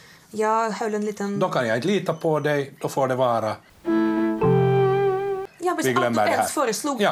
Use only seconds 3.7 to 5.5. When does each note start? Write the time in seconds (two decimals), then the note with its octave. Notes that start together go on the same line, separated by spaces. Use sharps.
3.86 A3 E4
4.41 C3 F3 G4 A4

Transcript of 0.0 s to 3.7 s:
Jag höll en liten... Då kan jag inte lita på dig, då får det vara.